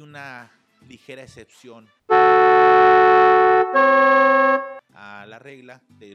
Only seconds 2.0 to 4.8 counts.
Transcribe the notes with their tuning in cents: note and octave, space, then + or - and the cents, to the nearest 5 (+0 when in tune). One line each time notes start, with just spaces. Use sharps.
F#4 +0 A4 +0
C4 +0 C#5 -30